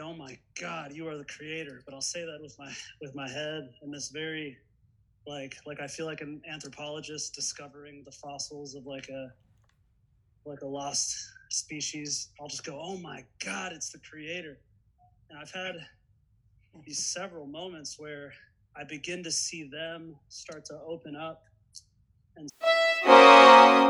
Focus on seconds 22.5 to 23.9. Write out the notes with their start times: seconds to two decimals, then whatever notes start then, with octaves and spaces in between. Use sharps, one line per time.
22.63 E5
23.06 A#3 C#4 F#4 C5 D#6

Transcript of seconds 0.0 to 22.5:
oh my God, you are the creator. But I'll say that with my with my head in this very, like like I feel like an anthropologist discovering the fossils of like a like a lost species. I'll just go, oh my God, it's the creator. And I've had these several moments where I begin to see them start to open up and